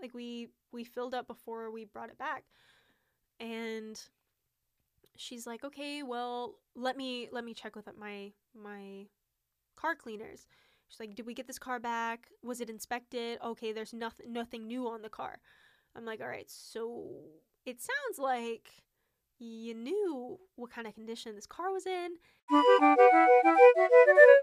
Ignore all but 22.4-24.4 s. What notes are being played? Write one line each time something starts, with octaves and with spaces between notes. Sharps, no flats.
D4 B5
G4 B4
D4 G5
G4 B4 F#5
E4
B4
E4 G5
G5
B4
F#4 E5
B4 E5
F#4 D5
D5
B4
C#5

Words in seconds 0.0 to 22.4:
Like, we we filled up before we brought it back. And she's like, "Okay, well, let me let me check with my my car cleaners." She's like, "Did we get this car back? Was it inspected? Okay, there's nothing nothing new on the car." I'm like, all right, so it sounds like you knew what kind of condition this car was in